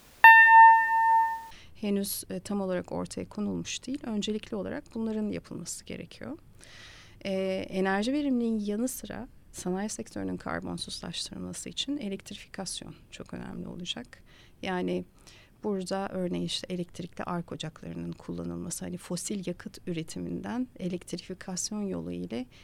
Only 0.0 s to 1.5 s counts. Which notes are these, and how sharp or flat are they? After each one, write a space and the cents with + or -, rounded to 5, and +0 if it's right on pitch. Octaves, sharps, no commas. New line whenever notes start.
A5 +45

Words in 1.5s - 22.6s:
henüz e, tam olarak ortaya konulmuş değil. Öncelikli olarak bunların yapılması gerekiyor. E, enerji verimliliğinin yanı sıra sanayi sektörünün karbonsuzlaştırılması için elektrifikasyon çok önemli olacak. Yani Burada örneğin işte elektrikli ark ocaklarının kullanılması hani fosil yakıt üretiminden elektrifikasyon yolu ile